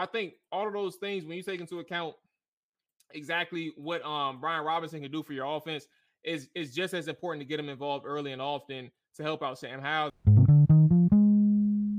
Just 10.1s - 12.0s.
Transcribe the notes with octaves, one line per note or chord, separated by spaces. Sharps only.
G#2
C3
D3
D#3
F3
G#3